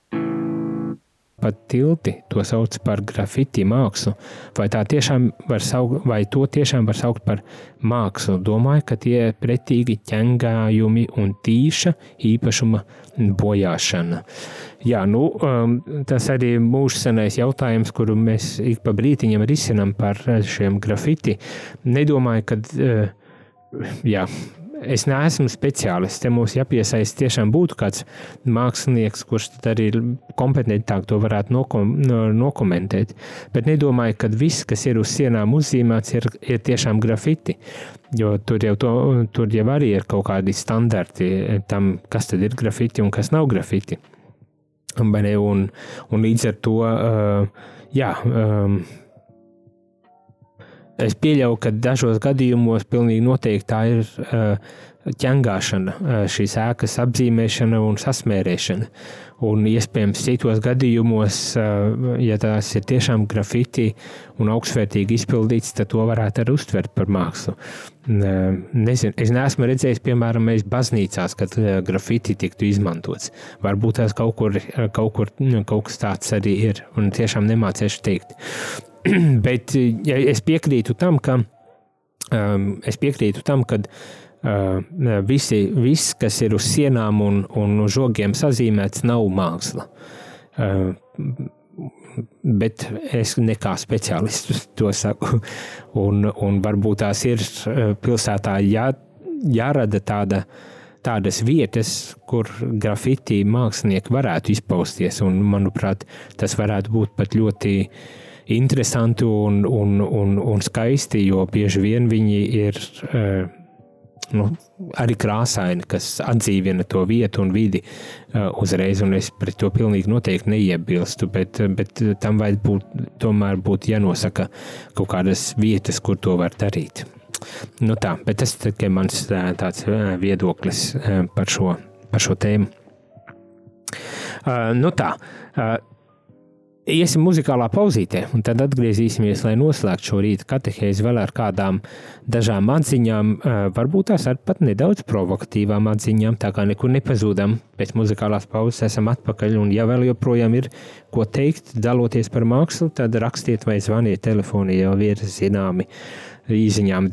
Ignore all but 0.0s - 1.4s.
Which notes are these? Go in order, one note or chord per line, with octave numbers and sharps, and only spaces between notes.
A2 C#3 E3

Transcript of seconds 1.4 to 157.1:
pat tilti, to sauc par grafiti mākslu, vai, saukt, vai to tiešām var saukt par mākslu? Domāju, ka tie ir pretīgi ķengājumi un tīša īpašuma bojāšana. Jā, nu, um, tas arī ir mūsu senais jautājums, kuru mēs ik pa brītiņam risinam par šiem grafiti. Nedomāju, ka uh, jā, es neesmu speciālists. Te mums jāpiesaist tiešām būtu kāds mākslinieks, kurš arī kompetentāk to varētu nokom, nokomentēt. Bet nedomāju, ka viss, kas ir uz sienām uzzīmēts, ir, ir tiešām grafiti. Jo tur jau, to, tur jau arī ir kaut kādi standarti tam, kas tad ir grafiti un kas nav grafiti. Un, un līdz ar to, uh, jā. Um, Es pieļauju, ka dažos gadījumos pilnīgi noteikti tā ir uh, ķengāšana, uh, šīs ēkas apzīmēšana un sasmērēšana. Un iespējams, citos gadījumos, uh, ja tās ir tiešām grafiti un augstsvērtīgi izpildīts, tad to varētu arī uztvert par mākslu. Nezinu, es neesmu redzējis, piemēram, baznīcās, kad grafiti tiktu izmantots. Varbūt tās kaut kur, kaut kur nu, kaut kas tāds arī ir, un tiešām nemācīšu teikt. Bet ja es piekrītu tam, ka um, es piekrītu tam, ka uh, visi, viss, kas ir uz sienām un, un uz žogiem sazīmēts, nav māksla. Uh, bet es nekā speciālists to saku. Un, un varbūt tās ir uh, pilsētā jā, jārada tāda, tādas vietas, kur grafiti mākslinieki varētu izpausties. Un, manuprāt, tas varētu būt pat ļoti uh, interesanti un, un, un, un skaisti, jo bieži vien viņi ir uh, nu, arī krāsaini, kas atdzīvina to vietu un vidi uh, uzreiz, un es pret to pilnīgi noteikti neiebilstu, bet, bet tam vajag būt, tomēr būt jānosaka kaut kādas vietas, kur to var darīt. Nu tā, bet tas ir mans uh, tāds viedoklis par šo, par šo tēmu. Uh, nu tā, uh, Iesim muzikālā pauzītē, un tad atgriezīsimies, lai noslēgtu šo rīta katehēzi vēl ar kādām dažām atziņām, varbūt tās ar pat nedaudz provokatīvām atziņām, tā kā nekur nepazūdam. Pēc muzikālās pauzes esam atpakaļ, un ja vēl joprojām ir ko teikt, daloties par mākslu, tad rakstiet vai zvaniet telefonī, jau ir zināmi īsiņām